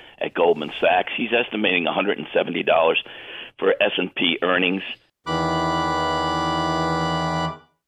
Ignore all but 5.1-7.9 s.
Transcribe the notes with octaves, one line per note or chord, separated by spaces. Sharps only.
E2 D#3 E3 B5 D6 F#6